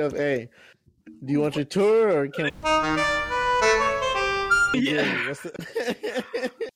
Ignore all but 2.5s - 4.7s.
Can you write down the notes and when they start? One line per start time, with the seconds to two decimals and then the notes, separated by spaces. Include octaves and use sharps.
2.64 D#4
2.82 D#3
2.97 D5
3.30 B4
3.61 A3
3.80 C#5
4.01 C5
4.15 G4
4.51 F6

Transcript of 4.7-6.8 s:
Yeah. get you? What's the-